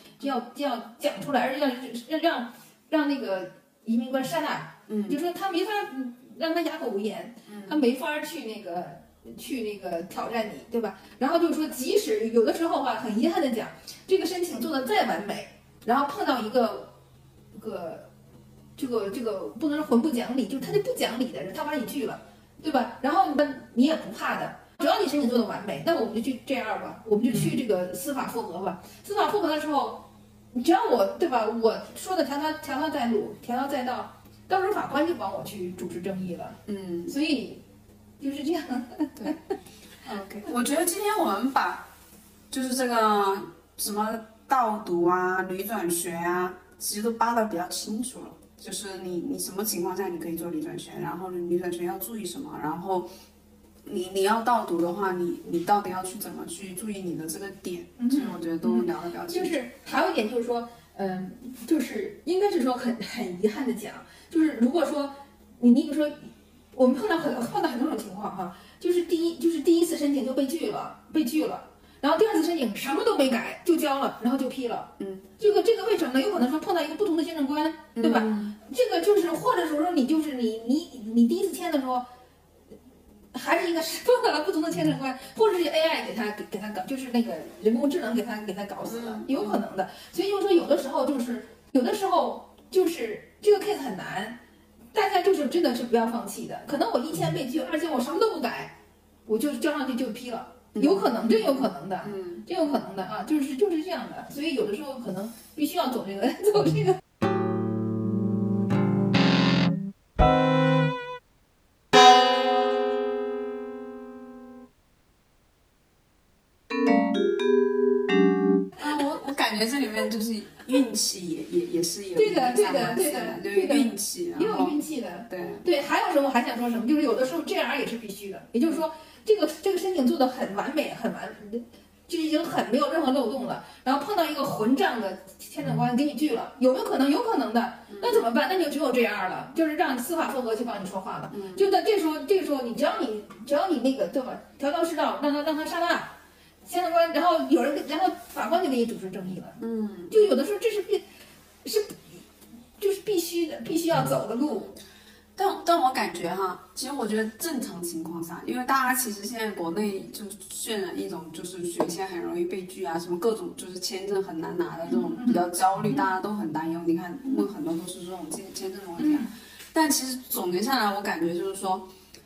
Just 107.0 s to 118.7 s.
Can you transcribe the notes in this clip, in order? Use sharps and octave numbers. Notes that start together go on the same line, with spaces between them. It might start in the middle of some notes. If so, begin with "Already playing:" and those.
A2 F#3 F#4 G4
G3
A#2 D3 F3
C3 F3 C#4
D#3 C4 B4 D#5 F#5 E6
B3 C4 G#4
B3 C#4 A4 A#4
G3 A3 A#3 C#4 D5 F5
F4 G4 G#4
B3 G4 G#4
F#3 G#3 C#4 D4 G4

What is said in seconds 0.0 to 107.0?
就要就要讲出来，而且要让让让那个 移民官 shut up，嗯，就说他没法 让他哑口无言，他没法去那个去那个挑战你，对吧？然后就是说，即使有的时候话，很遗憾的讲，这个申请做的再完美，然后碰到一个个这个这个不能说混不讲理，就是他就不讲理的人，他把你拒了，对吧？然后呢，你也不怕的。只要你申请做的完美，那我们就去这样吧，我们就去这个司法复核吧。司法复核的时候，你只要我对吧？我说的条条条条在路，条条在道，到时候法官就帮我去主持正义了。嗯，所以就是这样。对，OK。我觉得今天我们把就是这个什么盗读啊、旅转学啊，其实都扒的比较清楚了。就是你你什么情况下你可以做离转学，然后离转学要注意什么，然后你你要倒读的话，你你到底要去怎么去注意你的这个点，其实我觉得都聊得比较清楚。就是还有一点就是说，嗯，就是应该是说很很遗憾的讲，就是如果说你你说，我们碰到很碰到很多种情况哈，就是第一就是第一次申请就被拒了，被拒了。然后第二次申请什么都没改就交了，然后就批了。嗯，这个这个为什么呢？有可能说碰到一个不同的签证官，对吧？这个就是或者说你就是你你你第一次签的时候，还是一个碰到了不同的签证官，或者是 AI 给他给给他搞，就是那个人工智能给他给他搞死了，有可能的。所以就是说有的时候就是有的时候就是这个 case 很难，大家就是真的是不要放弃的。可能我一签被拒，二签我什么都不改，我就交上去就批了。有可能，真有可能的，嗯，真有可能的啊，就是就是这样的，所以有的时候可能必须要走这个 走这个。